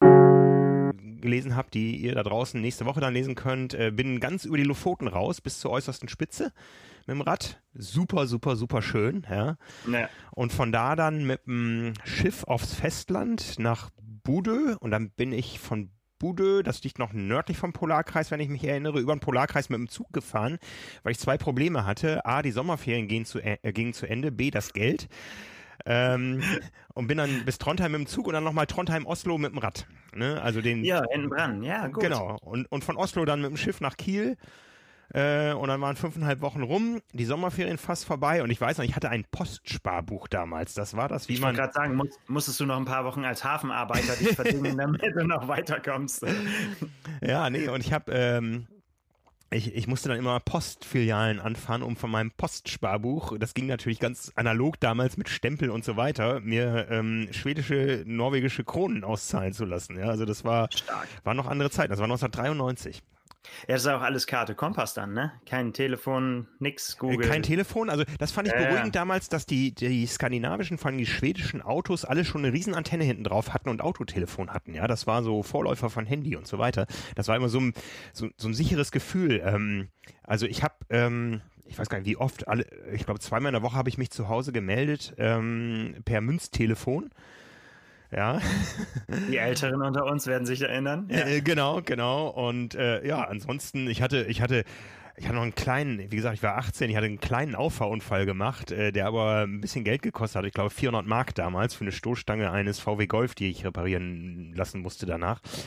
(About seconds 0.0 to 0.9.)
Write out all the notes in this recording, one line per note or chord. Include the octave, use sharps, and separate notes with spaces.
C#3 F#3 C#4 F#4